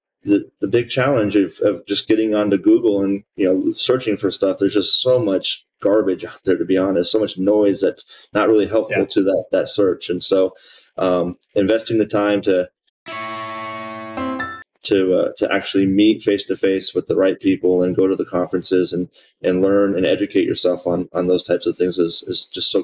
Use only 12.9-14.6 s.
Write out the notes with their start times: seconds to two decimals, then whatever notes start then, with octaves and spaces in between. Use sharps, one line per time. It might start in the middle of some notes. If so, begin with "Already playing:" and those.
13.08 E4 C#5
14.17 C4
14.39 E6 A6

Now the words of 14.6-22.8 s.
to uh, to actually meet face to face with the right people and go to the conferences and and learn and educate yourself on on those types of things is is just so